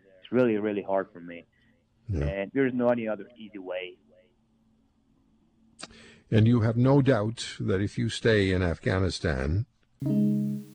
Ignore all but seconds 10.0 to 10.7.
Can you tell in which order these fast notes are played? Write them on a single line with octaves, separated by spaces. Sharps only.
C#3 D#4 G#3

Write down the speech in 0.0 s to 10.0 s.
It's really, really hard for me. Yeah. And there's no any other easy way. And you have no doubt that if you stay in Afghanistan,